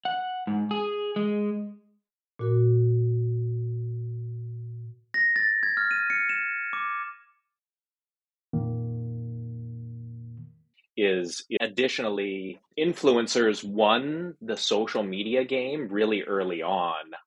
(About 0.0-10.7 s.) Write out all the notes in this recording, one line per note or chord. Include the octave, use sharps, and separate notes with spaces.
F#5
G#2
G#4
G#3
A#2 F#4 A#4
A#6
A6
G#6
F6
D#7
C#7
E7
D6
F2 A#2 D#3 A#3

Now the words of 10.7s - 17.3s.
is additionally influencers won the social media game really early on